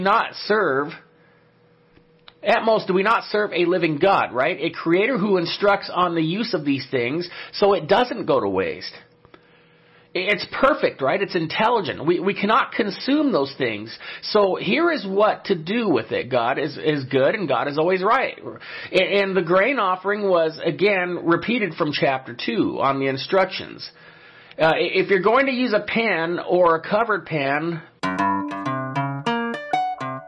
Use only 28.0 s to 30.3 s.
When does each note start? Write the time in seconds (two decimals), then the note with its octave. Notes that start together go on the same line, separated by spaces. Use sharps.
28.03 F#2
28.18 G2
28.51 G2
28.66 C3
28.96 C#3
29.26 A#3
29.54 D5
29.73 F#5
30.00 C3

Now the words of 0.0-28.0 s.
not serve at most, do we not serve a living God, right? A creator who instructs on the use of these things so it doesn't go to waste. It's perfect, right? It's intelligent. We, we cannot consume those things. So here is what to do with it. God is, is good and God is always right. And the grain offering was, again, repeated from chapter 2 on the instructions. Uh, if you're going to use a pan or a covered pan,